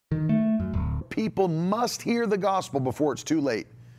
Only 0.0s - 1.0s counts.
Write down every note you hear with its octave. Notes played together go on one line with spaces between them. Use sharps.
D#3
A3
F#2
D1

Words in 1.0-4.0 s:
people must hear the gospel before it's too late.